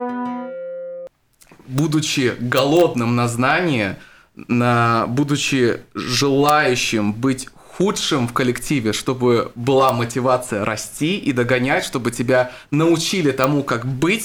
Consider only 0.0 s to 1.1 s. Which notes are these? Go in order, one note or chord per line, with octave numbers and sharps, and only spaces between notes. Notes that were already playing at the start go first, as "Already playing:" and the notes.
Already playing: B3
G3
F3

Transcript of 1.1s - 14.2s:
будучи голодным на знания, на, будучи желающим быть худшим в коллективе, чтобы была мотивация расти и догонять, чтобы тебя научили тому, как быть